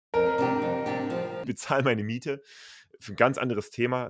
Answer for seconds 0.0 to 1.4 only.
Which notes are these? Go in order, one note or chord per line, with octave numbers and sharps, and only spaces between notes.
F2 A#4
C3 G3 D4 G4
F2
C3 G3 D4 G4
F3